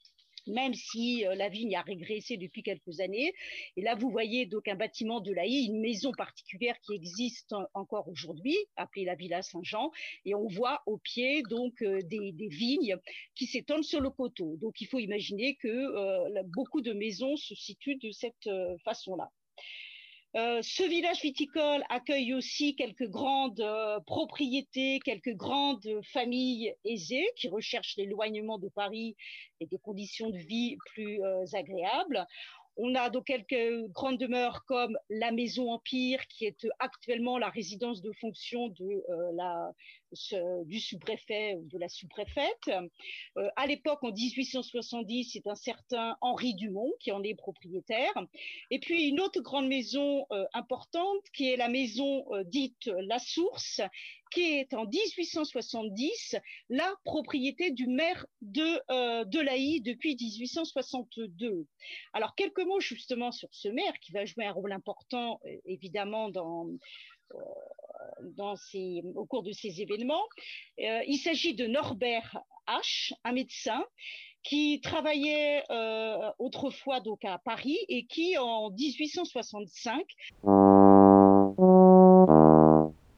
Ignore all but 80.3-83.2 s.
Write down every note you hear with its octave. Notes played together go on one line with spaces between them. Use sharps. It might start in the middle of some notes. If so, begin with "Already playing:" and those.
G2
F#3
D#2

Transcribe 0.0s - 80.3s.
même si euh, la vigne a régressé depuis quelques années. Et là, vous voyez donc un bâtiment de l'AI, une maison particulière qui existe encore aujourd'hui, appelée la Villa Saint-Jean, et on voit au pied donc euh, des, des, vignes qui s'étendent sur le coteau. Donc, il faut imaginer que euh, beaucoup de maisons se situent de cette euh, façon-là. Euh, ce village viticole accueille aussi quelques grandes euh, propriétés, quelques grandes familles aisées qui recherchent l'éloignement de Paris et des conditions de vie plus euh, agréables. On a donc quelques grandes demeures comme la Maison Empire, qui est actuellement la résidence de fonction euh, du sous-préfet ou de la sous-préfète. Euh, à l'époque, en 1870, c'est un certain Henri Dumont qui en est propriétaire. Et puis une autre grande maison euh, importante, qui est la maison euh, dite La Source, qui est en 1870 la propriété du maire de, euh, de l'Aï depuis 1862. Alors, quelques mots justement sur ce maire qui va jouer un rôle important, euh, évidemment, dans, euh, dans ces, au cours de ces événements. Euh, il s'agit de Norbert H, un médecin qui travaillait euh, autrefois donc à Paris et qui en 1865